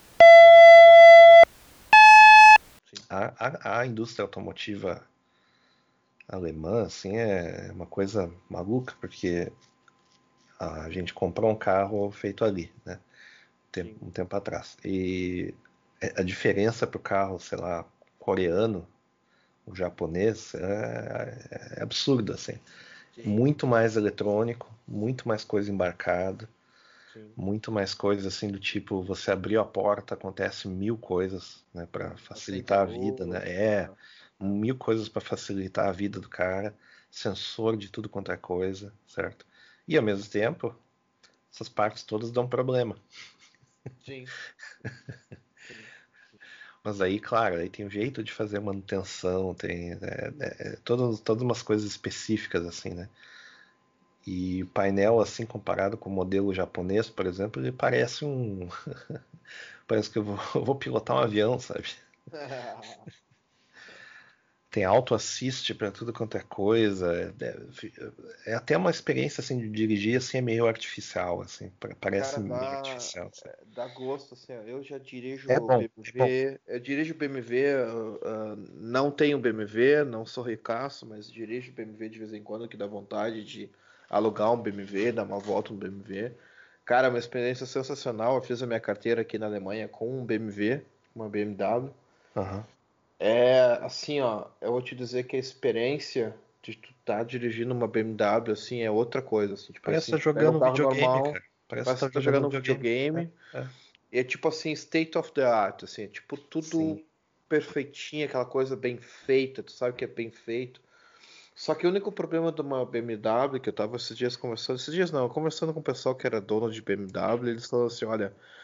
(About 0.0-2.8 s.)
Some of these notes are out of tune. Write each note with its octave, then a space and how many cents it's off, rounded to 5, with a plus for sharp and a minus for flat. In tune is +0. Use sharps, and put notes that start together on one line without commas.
E5 +35
A5 -40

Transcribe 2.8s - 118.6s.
A, a, a, indústria automotiva alemã assim, é uma coisa maluca, porque a gente comprou um carro feito ali, né? Um tempo atrás. E a diferença para o carro, sei lá, coreano, o japonês, é, é absurda, assim. Sim. Muito mais eletrônico, muito mais coisa embarcada. Muito mais coisas assim do tipo, você abriu a porta, acontece mil coisas, né, para facilitar a vida, né? É, mil coisas para facilitar a vida do cara, sensor de tudo quanto é coisa, certo? E ao mesmo tempo, essas partes todas dão problema. Sim. Mas aí, claro, aí tem um jeito de fazer manutenção, tem é, é, é todas, todas umas coisas específicas assim, né? E o painel, assim, comparado com o modelo japonês, por exemplo, ele parece um. parece que eu vou, eu vou, pilotar um avião, sabe? tem auto assist para tudo quanto é coisa. É, é, até uma experiência assim de dirigir assim é meio artificial assim, parece Cara, meio dá, artificial. Assim. é, dá gosto assim. Eu já dirijo É bom, BMW, eu dirijo BMW, uh, uh, não tenho BMW, não sou ricaço, mas dirijo BMW de vez em quando que dá vontade de alugar um BMW, dar uma volta no BMW. Cara, uma experiência sensacional. Eu fiz a minha carteira aqui na Alemanha com um BMW, uma BMW. Aham. É assim, ó, eu vou te dizer que a experiência de tu estar tá dirigindo uma BMW assim é outra coisa, assim, tipo Parece assim, um jogando carro videogame, normal, cara. Parece parece que tá jogando um videogame. videogame. É, é. E é tipo assim, state of the art, assim, é tipo tudo Sim. perfeitinho, aquela coisa bem feita, tu sabe que é bem feito. Só que o único problema de uma BMW, que eu tava esses dias conversando, esses dias não, conversando com o pessoal que era dono de BMW, eles falaram assim, olha,